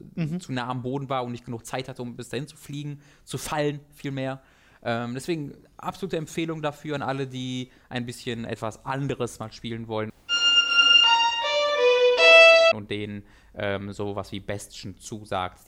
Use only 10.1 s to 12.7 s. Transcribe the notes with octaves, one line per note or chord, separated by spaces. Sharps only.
F6
F6
A#5
D5
B4
E5